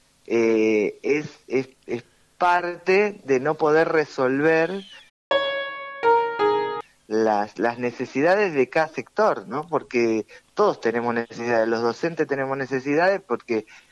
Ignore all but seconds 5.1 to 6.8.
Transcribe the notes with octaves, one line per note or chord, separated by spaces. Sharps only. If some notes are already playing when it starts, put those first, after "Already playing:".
C#5
A#4
G#4